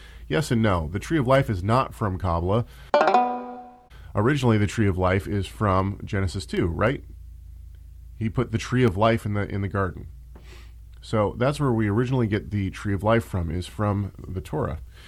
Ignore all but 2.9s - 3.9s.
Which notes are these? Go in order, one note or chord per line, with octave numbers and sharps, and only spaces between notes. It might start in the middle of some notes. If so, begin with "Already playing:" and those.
D4
D#3
G3
B3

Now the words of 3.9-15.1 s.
Originally, the tree of life is from Genesis 2, right? He put the tree of life in the in the garden. So that's where we originally get the tree of life from, is from the Torah.